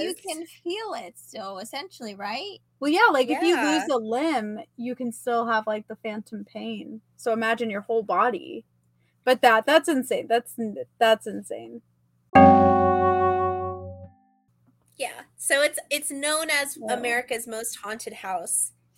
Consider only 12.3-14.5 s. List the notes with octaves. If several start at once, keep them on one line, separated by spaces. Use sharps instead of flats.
F#2 G#3 C4 F#4 C#5 G5